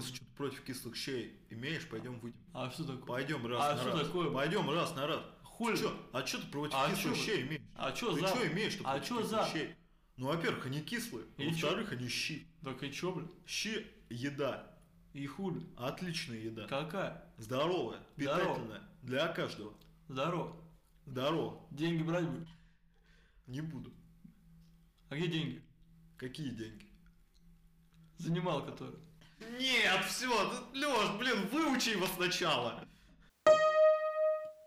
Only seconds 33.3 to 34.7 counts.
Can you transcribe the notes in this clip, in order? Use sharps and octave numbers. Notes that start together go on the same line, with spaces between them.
D#5